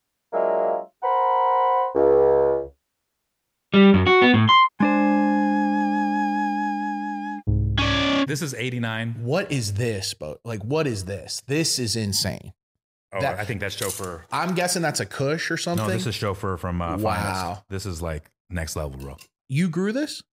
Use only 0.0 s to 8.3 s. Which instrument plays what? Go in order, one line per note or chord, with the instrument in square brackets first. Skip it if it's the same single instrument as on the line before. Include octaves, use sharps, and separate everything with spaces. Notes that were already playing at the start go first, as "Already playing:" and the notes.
[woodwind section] F#3 G#3 A#3 D4 F4 E5
A#4 C5 F#5 A#5 B5
C#2
[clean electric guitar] G3
F#2
F#4
B3
A2
C6
[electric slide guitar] G#3 D4 C5 [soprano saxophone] G#5
[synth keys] C2 G#2
[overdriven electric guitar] C#4 D5